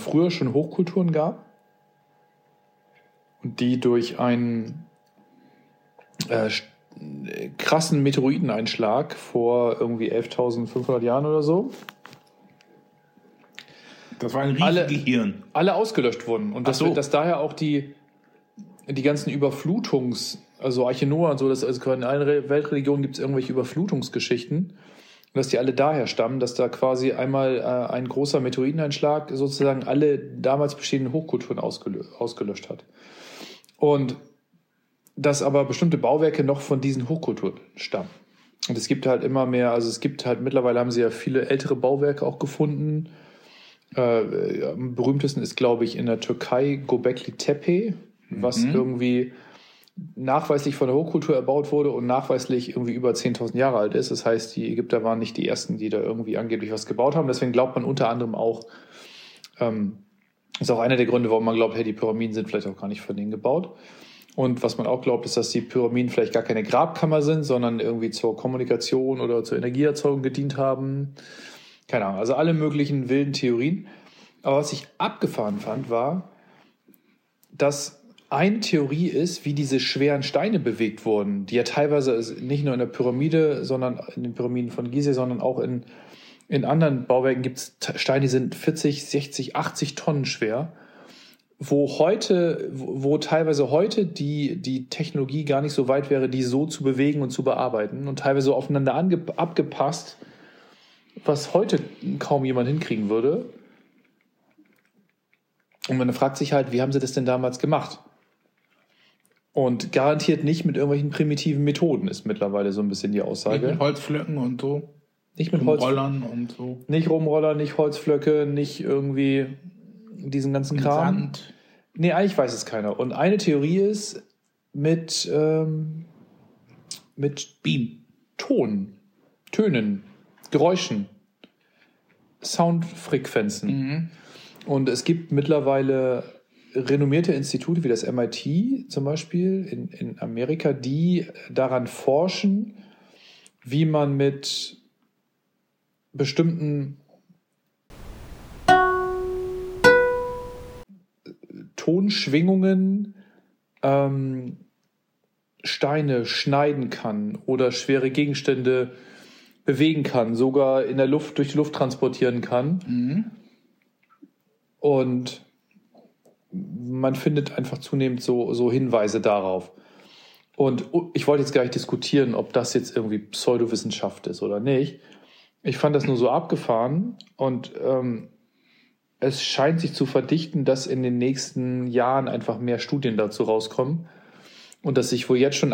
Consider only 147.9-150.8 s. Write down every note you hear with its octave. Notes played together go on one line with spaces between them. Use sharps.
F#4
B4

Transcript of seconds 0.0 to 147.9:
früher schon Hochkulturen gab und die durch einen äh, äh, krassen Meteoriteneinschlag vor irgendwie 11.500 Jahren oder so Das war ein Alle- Riesengehirn. alle ausgelöscht wurden und dass, so. dass daher auch die die ganzen Überflutungs, also Arche Noah und so, dass also in allen Re- Weltreligionen gibt es irgendwelche Überflutungsgeschichten und dass die alle daher stammen, dass da quasi einmal äh, ein großer Meteoriteneinschlag sozusagen alle damals bestehenden Hochkulturen ausgelö ausgelöscht hat. Und dass aber bestimmte Bauwerke noch von diesen Hochkulturen stammen. Und es gibt halt immer mehr, also es gibt halt mittlerweile haben sie ja viele ältere Bauwerke auch gefunden. Äh, am berühmtesten ist, glaube ich, in der Türkei Gobekli Tepe, was irgendwie nachweislich von der Hochkultur erbaut wurde und nachweislich irgendwie über 10.000 Jahre alt ist. Das heißt, die Ägypter waren nicht die ersten, die da irgendwie angeblich was gebaut haben. Deswegen glaubt man unter anderem auch, ähm, ist auch einer der Gründe, warum man glaubt, hey, die Pyramiden sind vielleicht auch gar nicht von denen gebaut. Und was man auch glaubt, ist, dass die Pyramiden vielleicht gar keine Grabkammer sind, sondern irgendwie zur Kommunikation oder zur Energieerzeugung gedient haben. Keine Ahnung, also alle möglichen wilden Theorien. Aber was ich abgefahren fand, war, dass eine Theorie ist, wie diese schweren Steine bewegt wurden, die ja teilweise nicht nur in der Pyramide, sondern in den Pyramiden von Gizeh, sondern auch in, in anderen Bauwerken gibt es Steine, die sind 40, 60, 80 Tonnen schwer, wo heute, wo teilweise heute die, die Technologie gar nicht so weit wäre, die so zu bewegen und zu bearbeiten und teilweise so aufeinander ange, abgepasst, was heute kaum jemand hinkriegen würde. Und man fragt sich halt, wie haben sie das denn damals gemacht? Und garantiert nicht mit irgendwelchen primitiven Methoden ist mittlerweile so ein bisschen die Mit Aussage. Holzflöcken und so. Nicht mit Holz, Rollern und so. nicht Rumroller, nicht Holzflöcke, nicht irgendwie diesen ganzen Kram. Sand. Nee, eigentlich weiß es keiner. Und eine Theorie ist mit, ähm, mit Beam. Ton, Tönen, Geräuschen, Soundfrequenzen. Und es gibt mittlerweile renommierte Institute wie das MIT zum Beispiel in, in Amerika, die daran forschen, wie man mit bestimmten